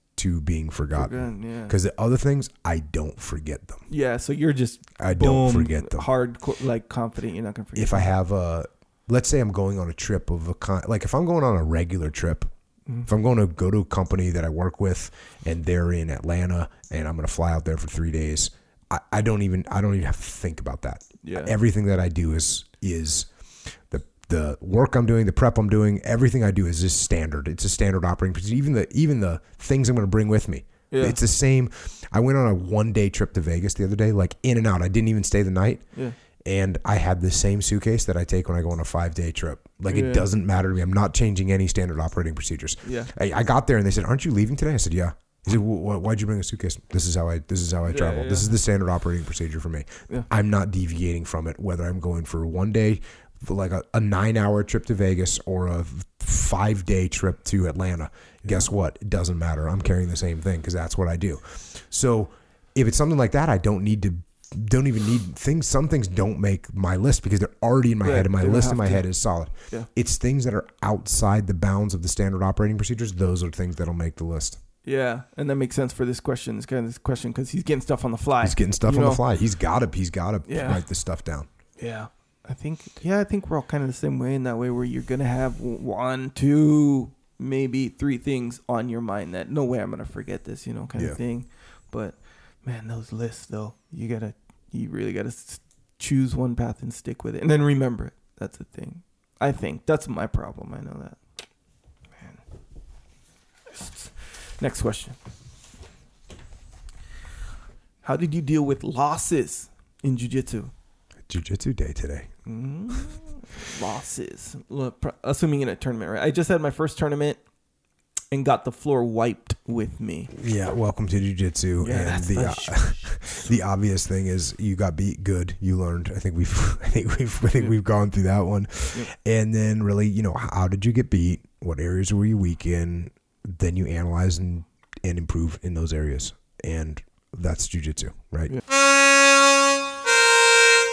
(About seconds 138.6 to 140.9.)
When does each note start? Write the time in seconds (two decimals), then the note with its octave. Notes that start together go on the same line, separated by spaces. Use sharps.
138.70 C#4
140.07 A#4 C5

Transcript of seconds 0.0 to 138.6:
to being forgotten. Forgotten, yeah. Because the other things, I don't forget them. Yeah, so you're just I don't forget them. Hard, like confident you're not gonna forget. If I have a, let's say I'm going on a trip of a kind, like if I'm going on a regular trip, Mm-hmm. if I'm going to go to a company that I work with and they're in Atlanta and I'm going to fly out there for three days, I, I don't even I don't even have to think about that. Yeah. Everything that I do is is the the work I'm doing, the prep I'm doing, everything I do is just standard. It's a standard operating procedure. Even the even the things I'm going to bring with me. Yeah. It's the same. I went on a one day trip to Vegas the other day, like in and out. I didn't even stay the night. Yeah. And I had the same suitcase that I take when I go on a five day trip. Like Yeah. it doesn't matter to me. I'm not changing any standard operating procedures. Yeah. I, I got there and they said, "Aren't you leaving today?" I said, "Yeah." He said, "Wh- wh- "Why'd you bring a suitcase?" This is how I. This is how I travel. This yeah. is the standard operating procedure for me. Yeah. I'm not deviating from it. Whether I'm going for one day, like a, a nine hour trip to Vegas or a five day trip to Atlanta. Guess what? It doesn't matter. I'm carrying the same thing because that's what I do. So if it's something like that, I don't need to. Don't even need things. Some things don't make my list because they're already in my head, and my list in my to. head is solid. Yeah. It's things that are outside the bounds of the standard operating procedures. Those are things that'll make the list. Yeah, and that makes sense for this question. This kind of this question because he's getting stuff on the fly. He's getting stuff You on know? the fly. He's got to. He's got to Yeah. write this stuff down. Yeah, I think. Yeah, I think we're all kind of the same way in that way, where you're gonna have one, two, maybe three things on your mind that no way I'm gonna forget this, you know, kind of thing. But man, those lists though, you gotta, you really gotta s- choose one path and stick with it, and then remember it. That's the thing. I think that's my problem. I know that. Man. Next question. How did you deal with losses in jiu-jitsu? Jiu-jitsu day today. Mm-hmm. losses. Assuming in a tournament, right? I just had my first tournament and got the floor wiped with me. Yeah, welcome to jiu-jitsu. Yeah, and that's the the uh, the obvious thing is you got beat good. You learned. I think we've I think we've I think we've gone through that one. And then really, you know, how did you get beat? What areas were you weak in? Then you analyze and and improve in those areas. And that's jiu-jitsu, right? Yeah.